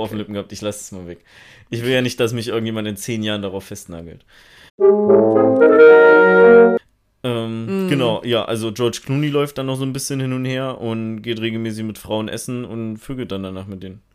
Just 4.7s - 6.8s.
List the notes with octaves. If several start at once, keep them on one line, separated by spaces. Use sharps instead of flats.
G#3 G4
A2 G4
C4 G#4
D#4 A#4
A4
A#4
F#3
F#3
A#3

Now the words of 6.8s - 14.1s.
Ähm, Mm. Genau, ja, also George Clooney läuft dann noch so ein bisschen hin und her und geht regelmäßig mit Frauen essen und vögelt dann danach mit denen.